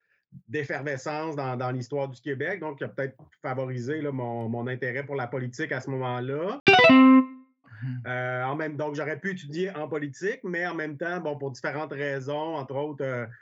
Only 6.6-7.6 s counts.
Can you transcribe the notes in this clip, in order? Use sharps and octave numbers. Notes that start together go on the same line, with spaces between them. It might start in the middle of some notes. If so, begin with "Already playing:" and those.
G4
F#5
B4
E5
C4